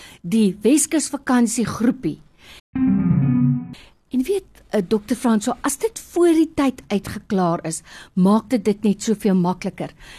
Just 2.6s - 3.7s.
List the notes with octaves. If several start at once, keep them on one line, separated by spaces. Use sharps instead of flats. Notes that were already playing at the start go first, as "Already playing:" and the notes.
C4
G3
F3
C#3
B3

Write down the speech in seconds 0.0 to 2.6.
Die Weskus vakansie groepie.